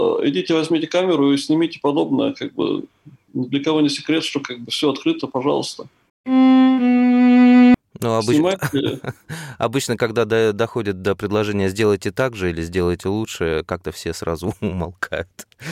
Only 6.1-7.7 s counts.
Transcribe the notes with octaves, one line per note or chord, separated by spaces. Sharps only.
C4
B3